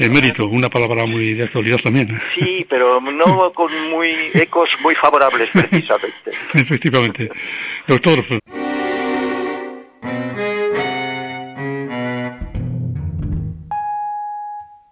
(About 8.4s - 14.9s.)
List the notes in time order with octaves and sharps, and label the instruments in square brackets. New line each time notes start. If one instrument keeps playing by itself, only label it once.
[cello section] C4 D4 F#4 G4 A#4
[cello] B2 C4
G#3 G#4
C3 F#5
C#3
B2
[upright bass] E4
[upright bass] F#2 [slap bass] B2 E3 F3
[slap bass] E2 D3
[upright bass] G2 G#3
G#2 D#3
[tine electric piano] G#5